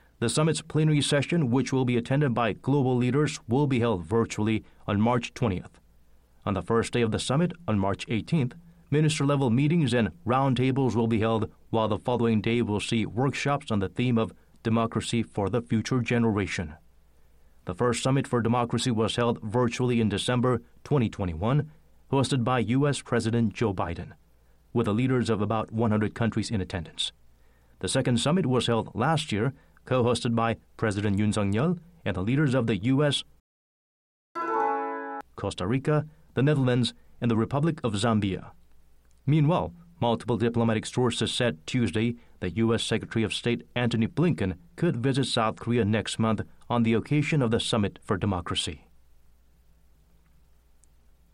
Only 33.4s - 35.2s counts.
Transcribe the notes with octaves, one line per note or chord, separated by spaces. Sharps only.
E4
B4
A4
C#4
B4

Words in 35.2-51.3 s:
Costa Rica, the Netherlands, and the Republic of Zambia. Meanwhile, Multiple diplomatic sources said Tuesday that U.S. Secretary of State Antony Blinken could visit South Korea next month on the occasion of the Summit for Democracy.